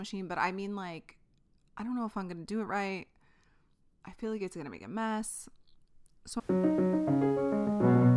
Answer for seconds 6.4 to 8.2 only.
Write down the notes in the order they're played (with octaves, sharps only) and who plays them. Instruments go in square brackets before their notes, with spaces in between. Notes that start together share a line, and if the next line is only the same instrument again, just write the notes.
[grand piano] F#3
D#4
F#3
D#4
C#3
G#4
C#4
G#3
G#3
[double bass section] B2 [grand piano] F#3
[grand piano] F#3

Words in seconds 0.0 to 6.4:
machine, but I mean, like, I don't know if I'm to do it right. I feel like it's to make a mess. So